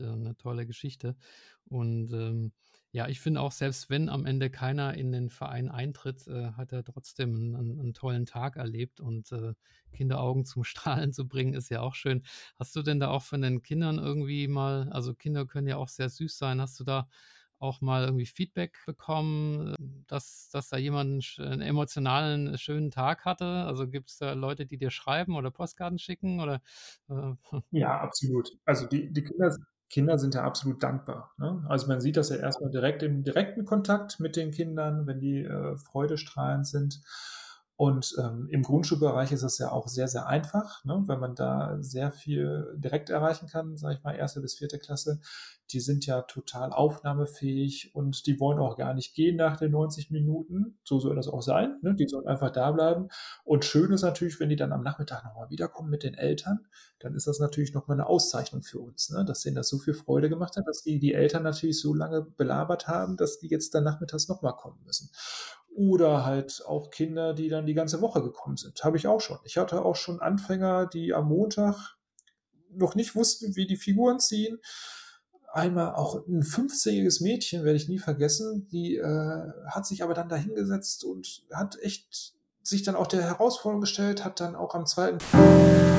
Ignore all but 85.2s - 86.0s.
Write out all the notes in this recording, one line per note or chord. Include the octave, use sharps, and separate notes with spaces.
F2 C3 D#3 G3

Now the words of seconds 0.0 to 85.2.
eine tolle Geschichte. Und ähm, ja, ich finde auch, selbst wenn am Ende keiner in den Verein eintritt, äh, hat er trotzdem einen, einen, tollen Tag erlebt und äh, Kinderaugen zum Strahlen zu bringen, ist ja auch schön. Hast du denn da auch von den Kindern irgendwie mal, also Kinder können ja auch sehr süß sein, hast du da auch mal irgendwie Feedback bekommen, dass, dass da jemand einen emotionalen, schönen Tag hatte? Also gibt es da Leute, die dir schreiben oder Postkarten schicken? Oder, äh? Ja, absolut. Also die, die Kinder, Kinder sind ja absolut dankbar. Ne? Also man sieht das ja erstmal direkt im direkten Kontakt mit den Kindern, wenn die äh, freudestrahlend sind. Und ähm, im Grundschulbereich ist es ja auch sehr, sehr einfach, ne, weil man da sehr viel direkt erreichen kann, sage ich mal, erste bis vierte Klasse. Die sind ja total aufnahmefähig und die wollen auch gar nicht gehen nach den 90 Minuten. So soll das auch sein. Ne? Die sollen einfach da bleiben. Und schön ist natürlich, wenn die dann am Nachmittag nochmal wiederkommen mit den Eltern, dann ist das natürlich nochmal eine Auszeichnung für uns, ne? dass denen das so viel Freude gemacht hat, dass die die Eltern natürlich so lange belabert haben, dass die jetzt dann nachmittags nochmal kommen müssen. Oder halt auch Kinder, die dann die ganze Woche gekommen sind. Habe ich auch schon. Ich hatte auch schon Anfänger, die am Montag noch nicht wussten, wie die Figuren ziehen. Einmal auch ein 15-jähriges Mädchen, werde ich nie vergessen, die äh, hat sich aber dann dahingesetzt und hat echt sich dann auch der Herausforderung gestellt, hat dann auch am zweiten